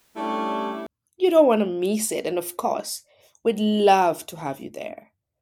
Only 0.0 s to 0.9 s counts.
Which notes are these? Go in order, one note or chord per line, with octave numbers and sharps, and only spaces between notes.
G3 A3 C#4 D4 E4 G4